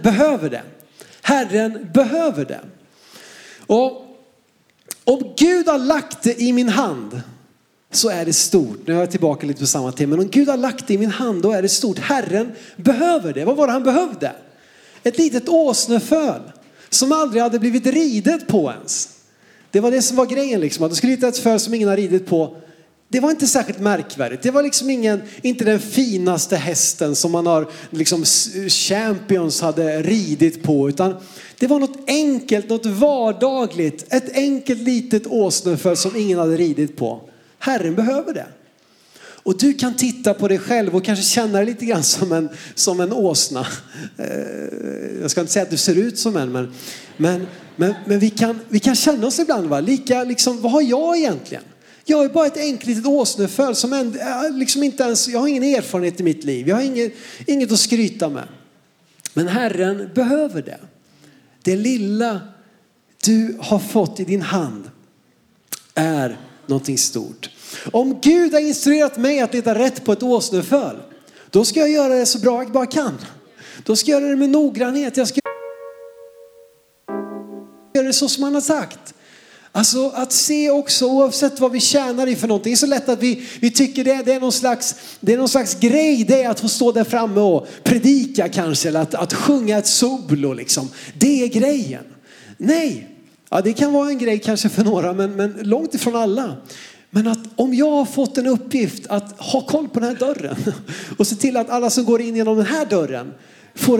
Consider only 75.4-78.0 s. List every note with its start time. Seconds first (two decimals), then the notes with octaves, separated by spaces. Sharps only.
75.46 A#4 C#5
77.08 G#3 C#4 E4 G4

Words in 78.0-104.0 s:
göra det så som han har sagt. Alltså att se också oavsett vad vi tjänar i för någonting. Det är så lätt att vi, vi tycker det, det, är någon slags, det är någon slags grej det är att få stå där framme och predika kanske eller att, att sjunga ett solo liksom. Det är grejen. Nej, ja, det kan vara en grej kanske för några men, men långt ifrån alla. Men att om jag har fått en uppgift att ha koll på den här dörren och se till att alla som går in genom den här dörren får